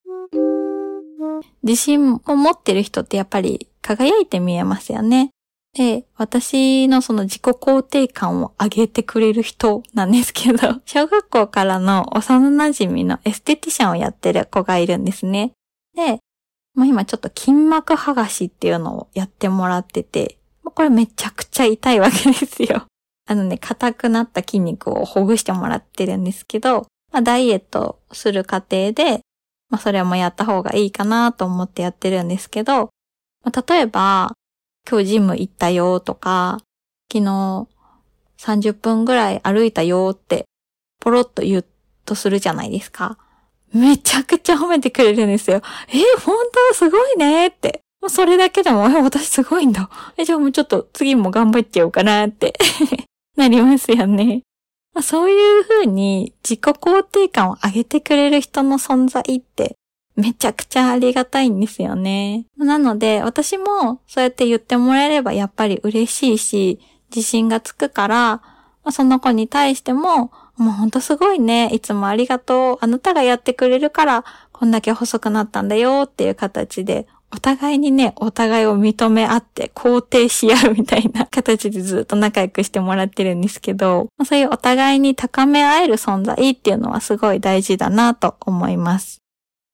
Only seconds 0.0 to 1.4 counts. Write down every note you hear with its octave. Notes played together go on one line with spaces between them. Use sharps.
F#4
D#4 G4 C5
D#4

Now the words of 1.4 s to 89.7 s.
自信を持ってる人ってやっぱり輝いて見えますよね。で、私のその自己肯定感を上げてくれる人なんですけど、 小学校からの幼馴染のエステティシャンをやってる子がいるんですね。で、まあ、今ちょっと筋膜剥がしっていうのをやってもらってて、これめちゃくちゃ痛いわけですよ。あのね、硬くなった筋肉をほぐしてもらってるんですけど、まあ、ダイエットする過程で、まあ、それもやった方がいいかなと思ってやってるんですけど、まあ、例えば、今日ジム行ったよとか、昨日 30分ぐらい歩いたよって、ポロッと言うとするじゃないですか。めちゃくちゃ褒めてくれるんですよ。え本当すごいねって。もうそれだけでも、私すごいんだ。え、じゃあもうちょっと次も頑張っちゃおうかなってなりますよね。まあ、そういう風に自己肯定感を上げてくれる人の存在ってめちゃくちゃありがたいんですよね。なので私もそうやって言ってもらえればやっぱり嬉しいし自信がつくから、まあ、その子に対してももうほんとすごいね。いつもありがとう。あなたがやってくれるから、こんだけ細くなったんだよっていう形で、お互いにね、お互いを認め合って肯定し合うみたいな 形でずっと仲良くしてもらってるんですけど、そういうお互いに高め合える存在っていうのはすごい大事だなと思います。